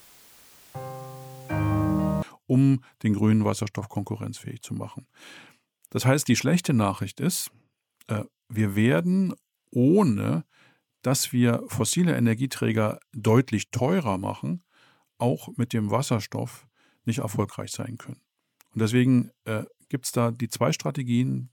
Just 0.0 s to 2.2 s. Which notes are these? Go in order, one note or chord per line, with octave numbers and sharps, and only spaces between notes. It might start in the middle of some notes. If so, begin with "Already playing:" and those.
C3
D#2 G#2 D#4 G6 D7
G3
D#4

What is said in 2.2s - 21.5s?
um den grünen Wasserstoff konkurrenzfähig zu machen. Das heißt, die schlechte Nachricht ist, äh, wir werden ohne dass wir fossile Energieträger deutlich teurer machen, auch mit dem Wasserstoff nicht erfolgreich sein können. Und deswegen äh, gibt es da die zwei Strategien.